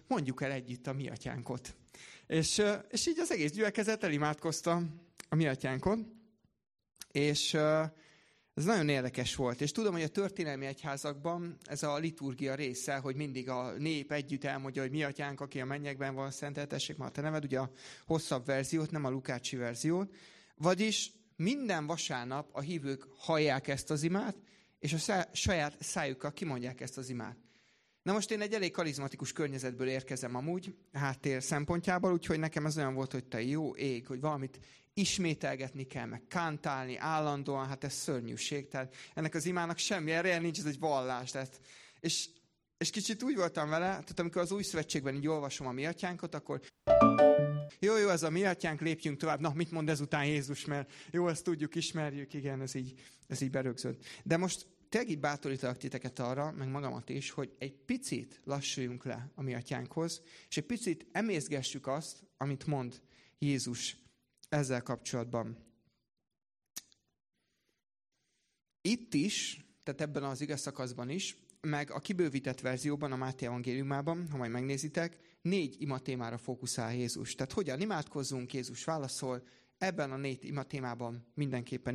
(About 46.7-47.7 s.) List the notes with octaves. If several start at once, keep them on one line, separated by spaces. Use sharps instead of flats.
A#1 D5 E5
A#2 A3 C#4 D6
C#4 A4 D5 F#5
D3